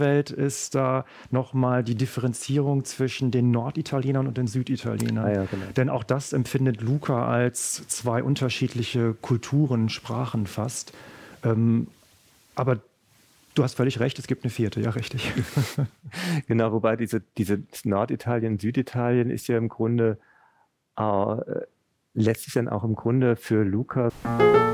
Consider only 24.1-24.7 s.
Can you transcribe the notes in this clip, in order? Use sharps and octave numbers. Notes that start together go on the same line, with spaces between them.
A#2
F3 G#4
A#2 A4